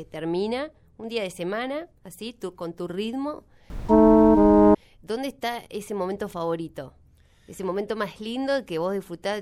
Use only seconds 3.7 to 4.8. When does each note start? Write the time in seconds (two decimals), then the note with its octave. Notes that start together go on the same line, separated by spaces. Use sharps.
3.90 A3 D#4
4.37 G#3